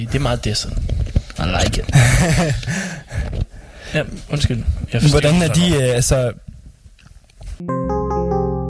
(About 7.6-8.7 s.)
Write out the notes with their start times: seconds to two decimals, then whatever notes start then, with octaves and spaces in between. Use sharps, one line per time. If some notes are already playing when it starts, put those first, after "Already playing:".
Already playing: F3
7.68 C3 C5
7.84 C2
7.89 G#4
8.00 C2
8.10 G#4
8.16 F3
8.31 C3 G4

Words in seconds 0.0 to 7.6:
Det er meget Disney. I like it. ja, undskyld. Jeg Hvordan er de, øh, altså...